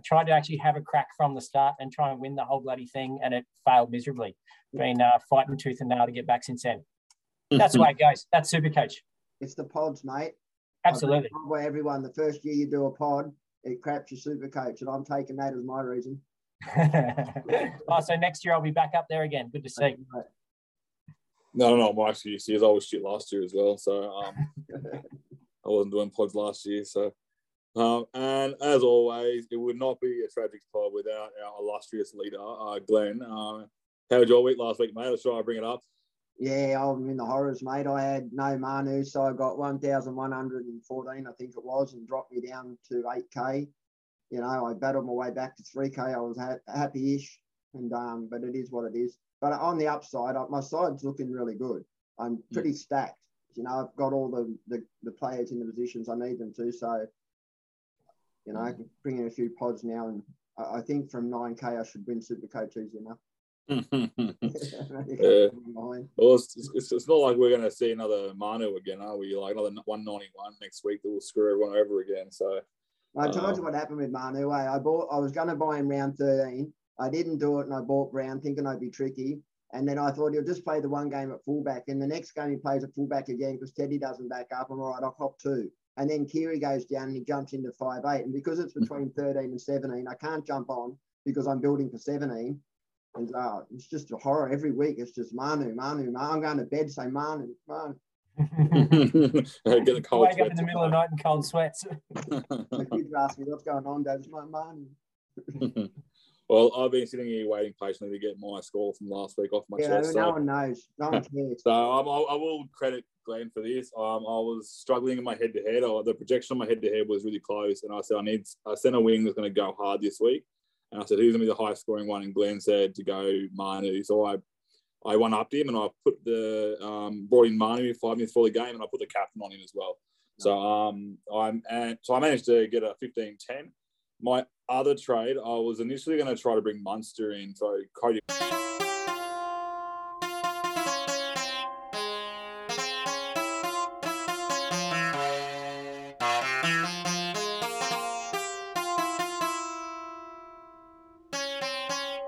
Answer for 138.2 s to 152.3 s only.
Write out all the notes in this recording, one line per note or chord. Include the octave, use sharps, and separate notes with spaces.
C#4
F4
E4
G4
F4
F4
F4
F4
E4
C#4
C#4
C4
G#3
A#3
C4
C#4
E4
F4
C#4
E4
F4
C#4
F3
E3
C#3
A#2
C3
E3
F3
F3
G#3
A#3
C4
A#3
G4
F4
E4
F4
E4
C#4
C4
C#4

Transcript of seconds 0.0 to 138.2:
Tried to actually have a crack from the start and try and win the whole bloody thing, and it failed miserably. Been uh, fighting tooth and nail to get back since then. That's the way it goes. That's super coach. It's the pods, mate. Absolutely. Where everyone, the first year you do a pod, it craps your super coach, and I'm taking that as my reason. Oh, so next year I'll be back up there again. Good to see. No, no, no. My excuse is I was shit last year as well. So um, I wasn't doing pods last year. So, um, and as always, it would not be a tragic pod without our illustrious leader, uh, Glenn. Um, how was your week last week, mate? Let's try and bring it up. Yeah, I'm in the horrors, mate. I had no Manu, so I got 1,114, I think it was, and dropped me down to 8K. You know, I battled my way back to 3K. I was ha- happy-ish, and um, but it is what it is. But on the upside, uh, my side's looking really good. I'm pretty stacked. You know, I've got all the, the, the players in the positions I need them to. So, you know, I can bring in a few pods now. And I, I think from 9K, I should win Super Coach easy enough. yeah. Well, it's, it's, it's, not like we're going to see another Manu again, are we? Like another 191 next week that will screw everyone over again. So, I told um, you what happened with Manu. Eh? I bought. I was going to buy him round 13. I didn't do it, and I bought Brown thinking I'd be tricky. And then I thought he'll just play the one game at fullback. And the next game he plays at fullback again because Teddy doesn't back up. I'm all right, I'll cop two. And then Keary goes down and he jumps into five eight. And because it's between 13 and 17, I can't jump on because I'm building for 17. And uh, it's just a horror every week. It's just Manu, Manu, Manu. I'm going to bed, say Manu, Manu. Get a cold Wake up in the middle of the night in cold sweats. kids ask me, what's going on, Dad? It's my money. Well, I've been sitting here waiting patiently to get my score from last week off my yeah, chest. no so, one knows. No one cares. So um, I, I, will credit Glenn for this. Um, I was struggling in my head to head. The projection on my head to head was really close, and I said I need a centre wing that's going to go hard this week. And I said who's going to be the highest scoring one, and Glenn said to go Manu. So I I one upped him, and I put the um, brought in Manu five minutes before the game, and I put the captain on him as well. So um, I'm and so I managed to get a 15-10. My other trade, I was initially going to try to bring Munster in, so Cody